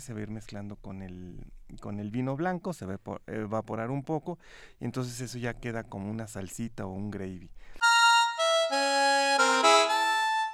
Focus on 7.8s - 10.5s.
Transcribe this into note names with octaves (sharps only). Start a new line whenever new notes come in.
A#5 F6
E5
C#4 G#5
C4 A#4 F6
E4 G#4 E6
A5